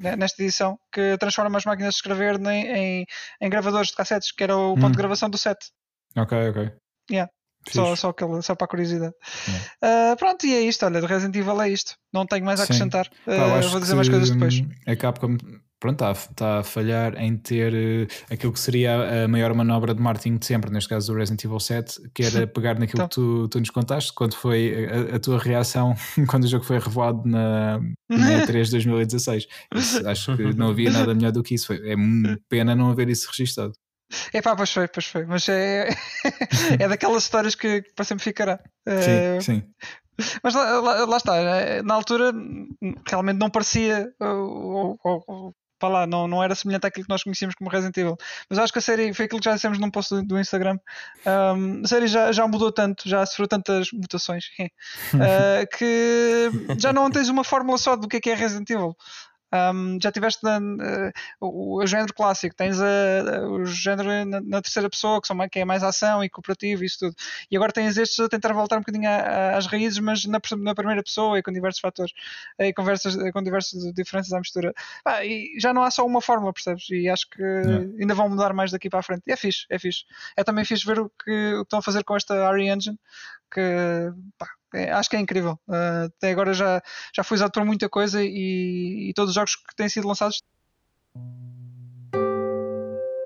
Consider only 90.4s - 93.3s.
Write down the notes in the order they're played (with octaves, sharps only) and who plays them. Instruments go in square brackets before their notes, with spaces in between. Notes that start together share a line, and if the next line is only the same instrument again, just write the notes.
[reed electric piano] B2
[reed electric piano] G#2 A3 [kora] G4 [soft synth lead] C5